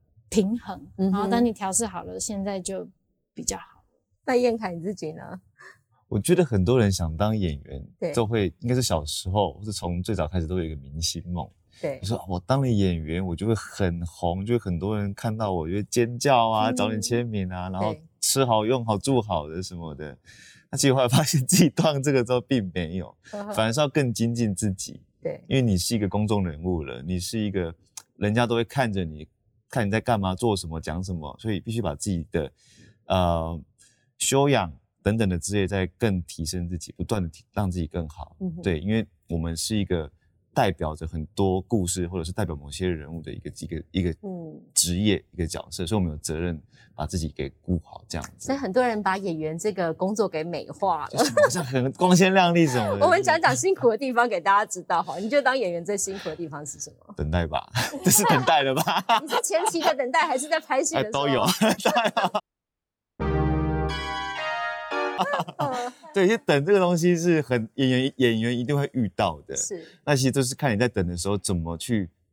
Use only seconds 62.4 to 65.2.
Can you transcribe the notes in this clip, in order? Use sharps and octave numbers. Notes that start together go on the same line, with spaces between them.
C#2 D#3 G4
G5 B5 C#6 F#6 G#6
D#5 F5 G#5 A#5
D4 F#4 A#4 D5 G#5